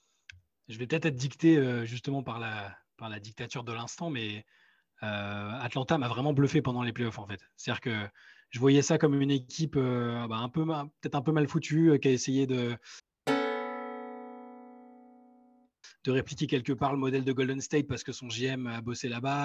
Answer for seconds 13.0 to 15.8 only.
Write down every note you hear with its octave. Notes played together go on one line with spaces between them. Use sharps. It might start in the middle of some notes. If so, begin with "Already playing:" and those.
B3 C#4 A4